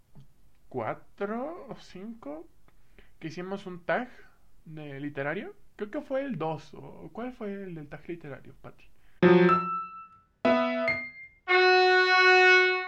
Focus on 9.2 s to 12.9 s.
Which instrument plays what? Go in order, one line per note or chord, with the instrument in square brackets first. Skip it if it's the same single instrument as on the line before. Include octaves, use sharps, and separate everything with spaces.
[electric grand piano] F3 F#3
E6
B3 E5
C7
[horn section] F#4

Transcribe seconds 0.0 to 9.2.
4 o 5, que hicimos un tag de literario. Creo que fue el 2, o ¿cuál fue el del tag literario, Pati?